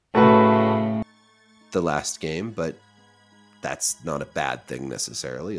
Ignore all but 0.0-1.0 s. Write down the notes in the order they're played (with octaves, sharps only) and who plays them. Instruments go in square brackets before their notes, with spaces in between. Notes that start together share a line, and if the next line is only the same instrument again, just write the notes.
[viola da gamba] A2 C#3 [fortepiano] A3 F#4 B4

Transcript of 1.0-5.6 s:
the last game, but that's not a bad thing necessarily.